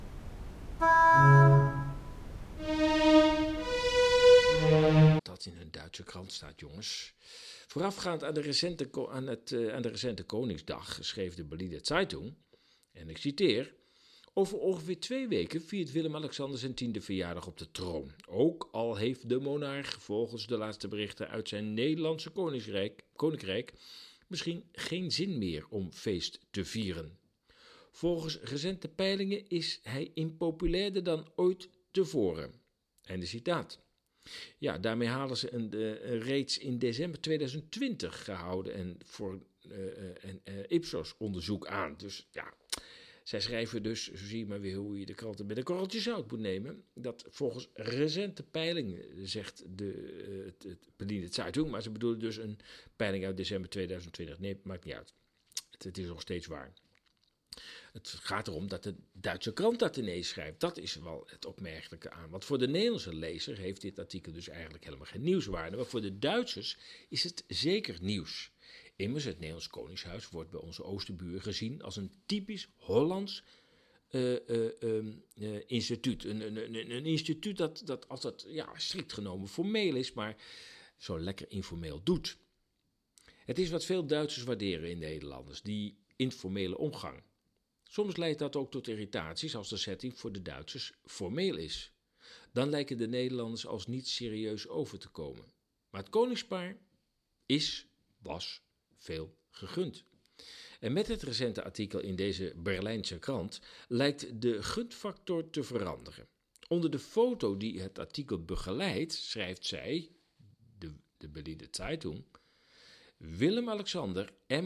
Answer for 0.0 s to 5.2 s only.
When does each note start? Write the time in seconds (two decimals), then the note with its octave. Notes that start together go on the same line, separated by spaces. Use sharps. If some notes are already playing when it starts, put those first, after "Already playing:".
0.81 E4
1.14 C#3
2.56 D#4
3.55 B4
4.47 D#3